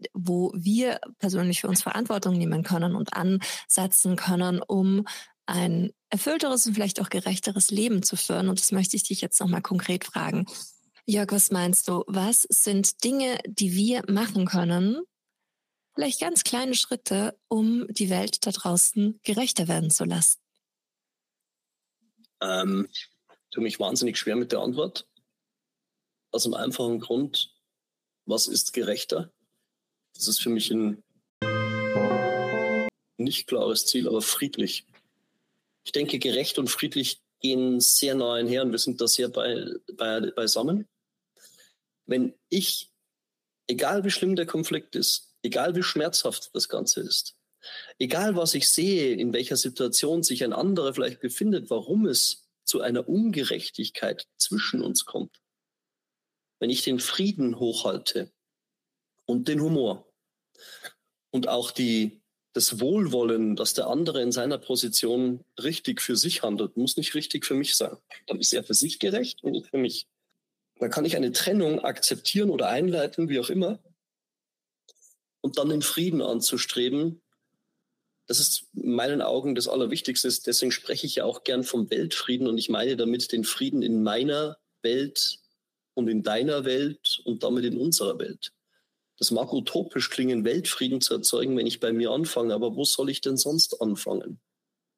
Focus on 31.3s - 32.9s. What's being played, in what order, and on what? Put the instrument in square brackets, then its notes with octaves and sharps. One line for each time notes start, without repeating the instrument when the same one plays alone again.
[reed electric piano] A2 D#6 [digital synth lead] C5
[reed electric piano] B2 G#3 B3
F#4
A3